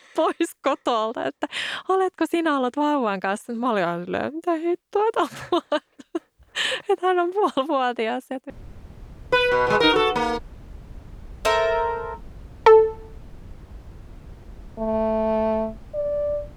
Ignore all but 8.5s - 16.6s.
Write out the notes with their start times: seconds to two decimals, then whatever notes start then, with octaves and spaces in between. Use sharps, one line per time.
9.32 B4
9.52 B2
9.67 B2 G#3
9.80 D#4 A#4
9.93 F#4 A4
10.16 A#3
11.45 A4 A#4 C5 E5
12.66 A4
14.78 A3
15.94 D5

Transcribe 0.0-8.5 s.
pois kotolta, että oletko sinä ollut vauvan kanssa? Mä olin silleen, mitä hittoa tapahtuu? että hän on puolivuotias, että